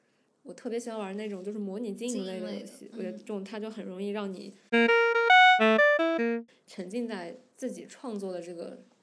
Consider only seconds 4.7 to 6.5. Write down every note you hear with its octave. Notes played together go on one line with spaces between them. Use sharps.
A#3
A#4
A#4
F#5
A3
D5
E4
A#3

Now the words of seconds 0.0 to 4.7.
我特别喜欢玩那种就是模拟经营类的游戏，我觉得嗯这种它就很容易让你